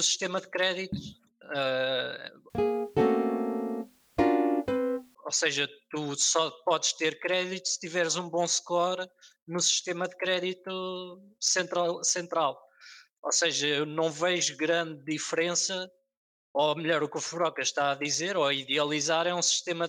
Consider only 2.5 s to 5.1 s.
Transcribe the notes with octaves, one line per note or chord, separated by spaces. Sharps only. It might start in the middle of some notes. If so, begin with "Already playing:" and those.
A#3 G#4
A3 A#3 C4 C#4 F#4 A4
C#4 D4 F4 F#4 A#4
C4 B4